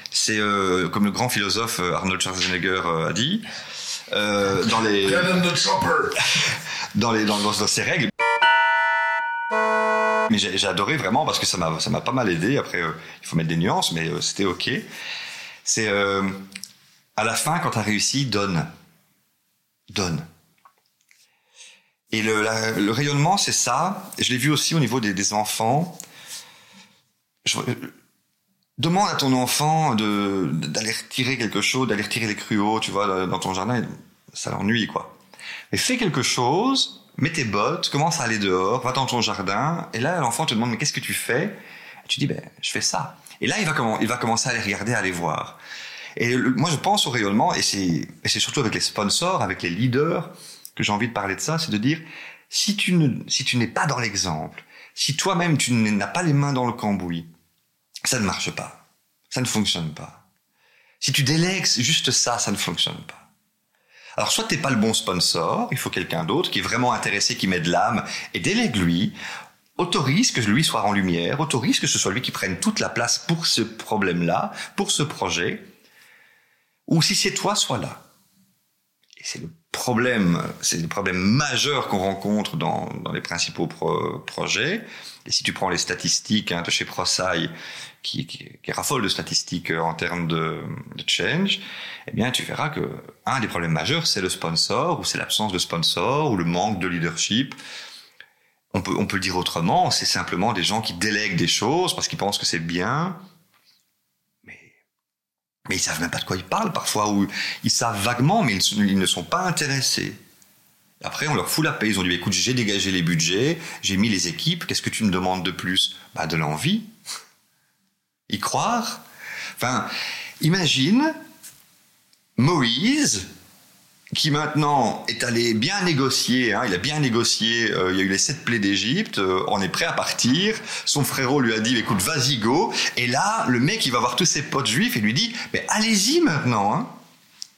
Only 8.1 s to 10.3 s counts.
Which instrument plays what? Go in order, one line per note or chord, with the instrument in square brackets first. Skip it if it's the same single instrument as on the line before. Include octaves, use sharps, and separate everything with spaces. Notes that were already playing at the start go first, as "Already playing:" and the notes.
[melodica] A#4 D5 B5 [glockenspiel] D7
[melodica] E5 A5 [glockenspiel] A#5 F#6 F#7
[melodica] A3 B4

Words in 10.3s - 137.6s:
Mais j'ai adoré vraiment parce que ça m'a ça m'a pas mal aidé. Après, euh, il faut mettre des nuances, mais euh, c'était ok. C'est à la fin quand tu as réussi, donne, donne. Et le, le rayonnement, c'est ça. Je l'ai vu aussi au niveau des, des enfants. Je, demande à ton enfant de d'aller retirer quelque chose, d'aller retirer les cruaux, tu vois, dans ton jardin, ça l'ennuie quoi. Mais fais quelque chose, mets tes bottes, commence à aller dehors, va dans ton jardin, et là l'enfant te demande mais qu'est-ce que tu fais? Tu dis ben je fais ça. Et là il va comment il va commencer à aller regarder, à aller voir. Et moi je pense au rayonnement et c'est surtout avec les sponsors, avec les leaders que j'ai envie de parler de ça, c'est de dire si tu si n'es pas dans l'exemple, si toi-même tu n'as pas les mains dans le cambouis, ça ne marche pas. Ça ne fonctionne pas. Si tu délègues juste ça, ça ne fonctionne pas. Alors soit t'es pas le bon sponsor, il faut quelqu'un d'autre qui est vraiment intéressé, qui met de l'âme, et délègue lui, autorise que lui soit en lumière, autorise que ce soit lui qui prenne toute la place pour ce problème-là, pour ce projet, ou si c'est toi, sois là. Et c'est le problème, c'est le problème majeur qu'on rencontre dans, dans les principaux pro projets. Et si tu prends les statistiques hein, de chez ProSci, qui, qui, qui raffole de statistiques en termes de, de change, eh bien, tu verras que un des problèmes majeurs, c'est le sponsor, ou c'est l'absence de sponsor, ou le manque de leadership. On peut, on peut le dire autrement, c'est simplement des gens qui délèguent des choses parce qu'ils pensent que c'est bien, mais ils savent même pas de quoi ils parlent parfois, ou ils savent vaguement, mais ils, ne sont pas intéressés. Après, on leur fout la paix. Ils ont dit, écoute, j'ai dégagé les budgets, j'ai mis les équipes, qu'est-ce que tu me demandes de plus? Bah, de l'envie. Y croire? Enfin, imagine Moïse, qui maintenant est allé bien négocier, hein, il a bien négocié, euh, il y a eu les sept plaies d'Égypte, euh, on est prêt à partir, son frérot lui a dit, écoute, vas-y, go, et là, le mec, il va voir tous ses potes juifs et lui dit, mais allez-y maintenant, hein.